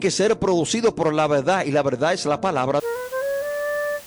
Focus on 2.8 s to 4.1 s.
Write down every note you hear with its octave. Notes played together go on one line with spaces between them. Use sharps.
A#4
B4
C5
C#5
D5